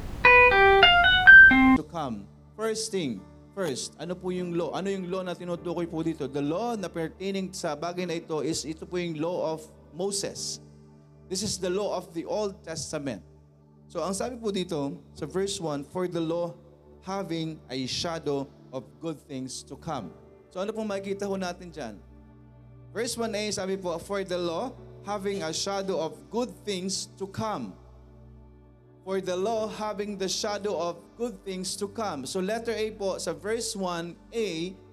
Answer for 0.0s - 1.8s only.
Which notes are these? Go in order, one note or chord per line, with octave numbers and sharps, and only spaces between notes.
B4
G4
F5
F#5
G6
C4